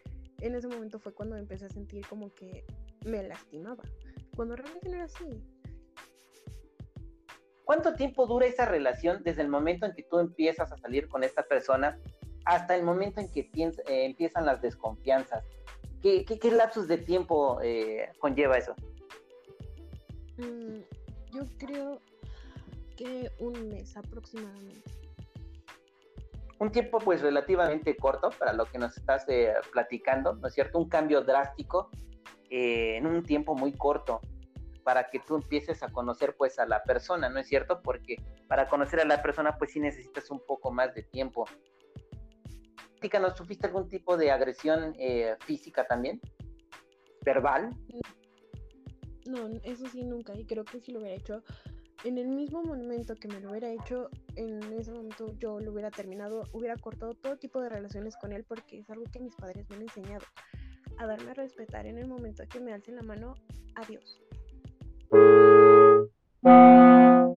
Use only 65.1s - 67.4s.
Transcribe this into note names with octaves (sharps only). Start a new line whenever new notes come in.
A2 G#4
F3 B3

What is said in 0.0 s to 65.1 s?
en ese momento fue cuando empecé a sentir como que me lastimaba, cuando realmente no era así. ¿Cuánto tiempo dura esa relación desde el momento en que tú empiezas a salir con esta persona hasta el momento en que eh, empiezan las desconfianzas? ¿Qué, qué, lapsus de tiempo eh, conlleva eso? Mm, yo creo que un mes aproximadamente un tiempo pues relativamente corto para lo que nos estás eh, platicando, ¿no es cierto? Un cambio drástico eh, en un tiempo muy corto para que tú empieces a conocer pues a la persona, ¿no es cierto? Porque para conocer a la persona pues sí necesitas un poco más de tiempo. ¿no sufriste algún tipo de agresión eh, física también? ¿Verbal? No, eso sí nunca, y creo que si lo hubiera hecho en el mismo momento que me lo hubiera hecho, en ese momento yo lo hubiera terminado, hubiera cortado todo tipo de relaciones con él porque es algo que mis padres me han enseñado, a darme a respetar en el momento que me alcen la mano, adiós.